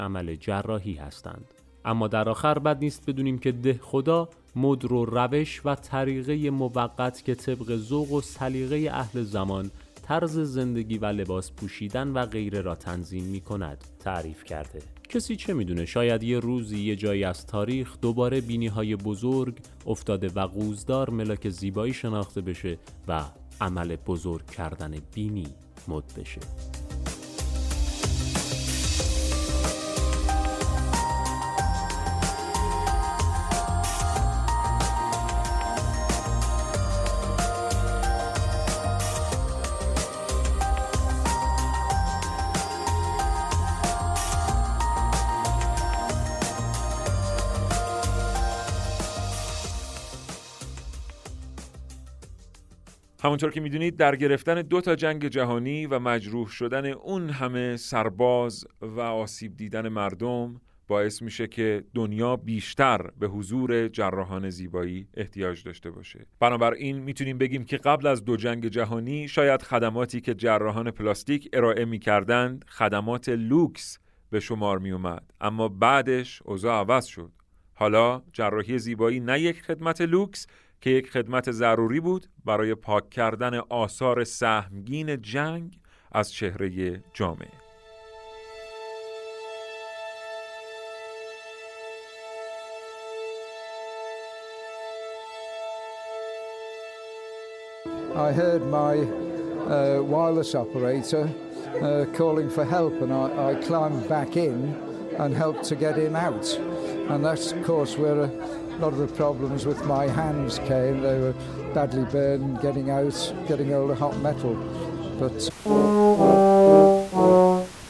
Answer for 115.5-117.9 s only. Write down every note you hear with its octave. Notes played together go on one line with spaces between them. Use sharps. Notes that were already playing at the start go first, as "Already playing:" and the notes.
F#2 D3 G#3
F#2 C#3 E3 G3
G2 D#3
A2 E3 F#3